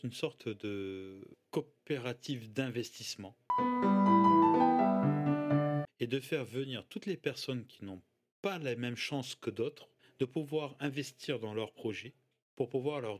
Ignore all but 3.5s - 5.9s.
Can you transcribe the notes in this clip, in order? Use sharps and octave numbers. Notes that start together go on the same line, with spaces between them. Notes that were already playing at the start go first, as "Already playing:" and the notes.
Already playing: B5
B3
G3
A2 B5
B5
E3
A5
B3
G5
G3 E5
D3
D4
D3 D5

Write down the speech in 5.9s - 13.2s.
et de faire venir toutes les personnes qui n'ont pas la même chance que d'autres, de pouvoir investir dans leurs projets pour pouvoir leur